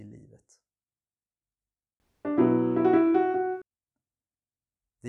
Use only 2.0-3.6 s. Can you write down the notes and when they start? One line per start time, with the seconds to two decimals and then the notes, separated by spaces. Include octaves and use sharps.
2.25 D4
2.37 B2 F#3 B3 E4
2.76 E4
2.85 F#4
2.93 E4
3.14 F#4
3.34 F#4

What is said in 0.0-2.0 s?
livet.